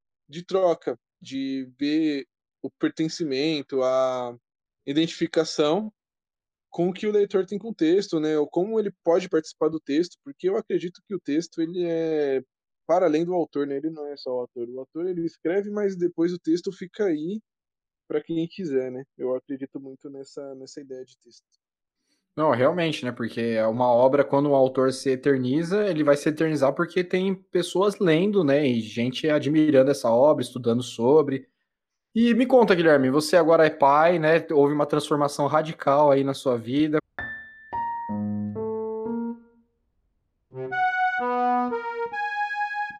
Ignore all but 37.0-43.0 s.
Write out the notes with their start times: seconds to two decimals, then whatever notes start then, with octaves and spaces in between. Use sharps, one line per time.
37.19 A6
37.73 A#5
38.09 G#2
38.56 A3
39.05 A#3
40.53 C3
40.72 F#5
41.20 B3
41.72 A#4
42.13 G#5